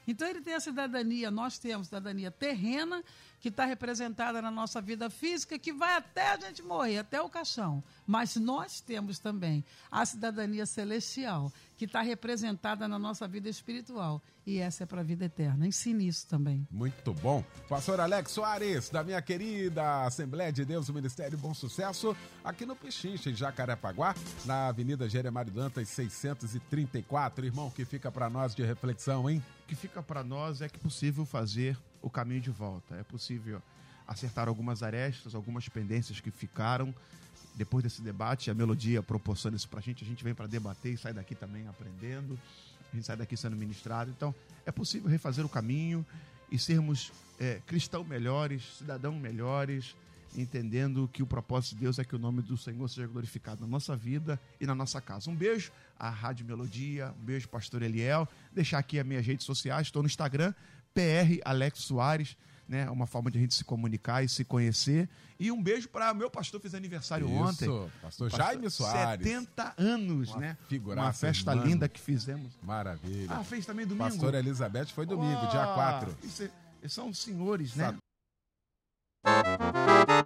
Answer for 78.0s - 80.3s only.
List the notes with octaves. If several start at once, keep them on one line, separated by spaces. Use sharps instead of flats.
A2 G#3 C5 C#5 A5 E6
F#2 E5
F2 A#3
C3 F4
A#2 G3 E4 G4 G#4 E5
D3 D4 G#4 A4 A#5 D#6